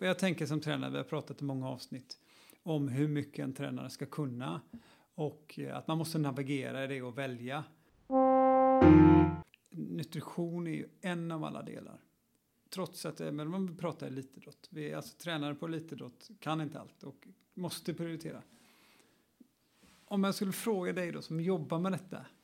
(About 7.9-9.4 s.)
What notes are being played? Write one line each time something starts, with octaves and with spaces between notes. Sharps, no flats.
C4
F2 D#3 F3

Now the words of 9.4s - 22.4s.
Nutrition är ju en av alla delar. Trots att, eh, men om vi pratar elitidrott, vi är alltså tränare på elitidrott kan inte allt och måste prioritera. Om jag skulle fråga dig då som jobbar med detta,